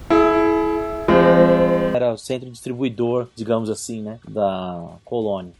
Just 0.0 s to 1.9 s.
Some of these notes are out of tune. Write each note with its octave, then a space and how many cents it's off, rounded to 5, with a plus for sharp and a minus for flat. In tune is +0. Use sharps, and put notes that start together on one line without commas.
E4 +0 G#4 +40
F3 -35 G#3 -35 C4 +0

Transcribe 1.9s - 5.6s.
Era o centro distribuidor, digamos assim, né? Da colônia.